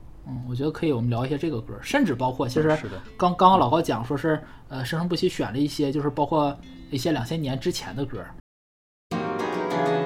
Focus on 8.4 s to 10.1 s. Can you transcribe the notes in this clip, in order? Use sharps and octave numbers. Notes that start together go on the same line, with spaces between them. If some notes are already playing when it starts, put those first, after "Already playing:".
F#3 G3 A#3 C4 D#4 F#4
B3 C#4 D#4 G4 G#4 A#4
F#3 E4
C#3 E3 B3 C#4 D4 B5
F#4 D#5 A5 B5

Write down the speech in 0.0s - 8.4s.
嗯，我觉得可以，我们聊一些这个歌，甚至包括其实，刚刚刚老高讲说是呃生生不息选了一些，就是包括一些两千年之前的歌，